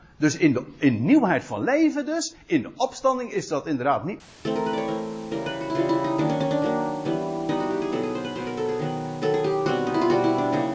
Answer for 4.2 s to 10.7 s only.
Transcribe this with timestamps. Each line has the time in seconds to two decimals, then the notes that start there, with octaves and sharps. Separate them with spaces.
4.45 E3 A3 C4 A4
4.56 A#4
4.66 B4
4.73 C#5 D5
4.88 E3 A3 C4 A#4
5.31 C#3 E3 G3 A#4
5.46 B4
5.61 F#4
5.70 E4
5.75 C#3 E3 G3 F4
5.89 E4
6.04 D#4
6.18 D#3 F#3 A#3 D4
6.30 C#4
6.40 C#4
6.51 D4
6.62 D#3 F#3 A#3
7.05 E3 G3 B3
7.49 E3 G3 B3 D#4
7.60 F#4
7.70 G4
7.82 G#4
7.92 B2 F#3 B3 A4
8.03 G#4
8.15 C5
8.25 B4
8.36 B2 F#3 B3 C5
8.47 A#4
8.57 A4
8.69 G#4
8.80 D#3 F#3 B3
9.22 D#3 F#3 B3 A4
9.34 G#4
9.44 G4
9.66 B2 G3 C4 F#4
9.87 D#4
9.94 E4
10.01 F4
10.10 B2 G3 C4 F#4
10.24 E4
10.38 D4
10.52 C#3 F#3 A#3 C#4 D#4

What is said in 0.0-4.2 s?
Dus in, de, in nieuwheid van leven dus, in de opstanding is dat inderdaad niet